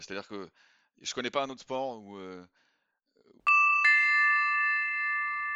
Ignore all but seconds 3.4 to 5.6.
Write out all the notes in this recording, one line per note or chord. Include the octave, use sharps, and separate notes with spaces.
D6 E7
A6 C7